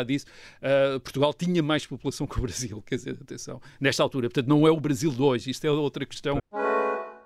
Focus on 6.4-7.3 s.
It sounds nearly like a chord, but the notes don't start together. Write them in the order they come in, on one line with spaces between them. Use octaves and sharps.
G#3 C#4 B4 A3 F#4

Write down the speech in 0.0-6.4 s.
disso. Uh, Portugal tinha mais população que o Brasil, quer dizer, atenção, nesta altura. Portanto, não é o Brasil de hoje, isto é outra questão.